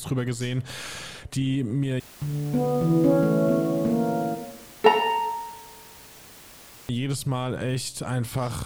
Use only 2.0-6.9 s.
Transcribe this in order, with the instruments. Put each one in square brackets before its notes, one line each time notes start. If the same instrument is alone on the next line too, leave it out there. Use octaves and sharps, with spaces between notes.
[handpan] D3
B3
E3
C#4
A3
B3
A#3
[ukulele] A4 A#5